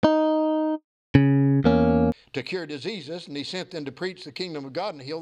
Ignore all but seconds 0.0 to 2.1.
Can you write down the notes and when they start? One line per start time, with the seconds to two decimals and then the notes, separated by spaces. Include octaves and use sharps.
0.04 D#4
1.15 C#3
1.64 E2 A#3 C#4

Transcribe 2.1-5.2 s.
to cure diseases, and he sent them to preach the kingdom of God and heal